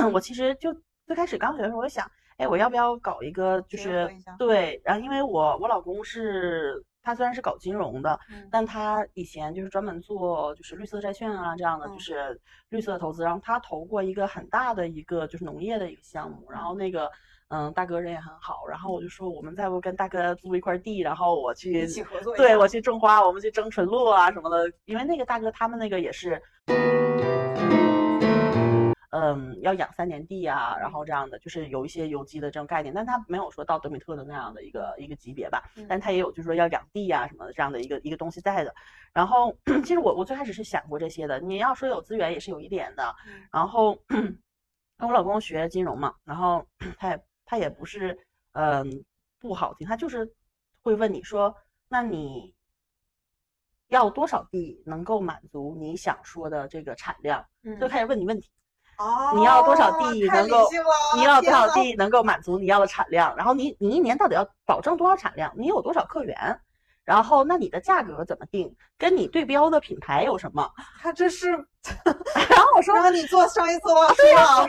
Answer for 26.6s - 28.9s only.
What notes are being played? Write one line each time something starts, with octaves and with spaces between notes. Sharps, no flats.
D#2 B3 F#4 B4
C3 G4
F3 G#3 D5 F#5
A3 C4 D#4
D#2 F#3 A3 A4 C5
G2 A#2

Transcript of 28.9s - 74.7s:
嗯，要养三年地啊，然后这样的就是有一些有机的这种概念，但他没有说到德米特的那样的一个一个级别吧，嗯但他也有就是说要养地啊什么的这样的一个一个东西在的。然后其实我我最开始是想过这些的，你要说有资源也是有一点的。嗯然后我老公学金融嘛，然后 他也他也不是嗯不好听，他就是会问你说，那你要多少地能够满足你想说的这个产量？嗯就开始问你问题。哦，你要多少地能够你要多少？地能够满足你要的产量？然后你你一年到底要保证多少产量？你有多少客源？然后那你的价格怎么定？跟你对标的品牌有什么？他这是 然后我说， 让你做商业策划对呀、啊我？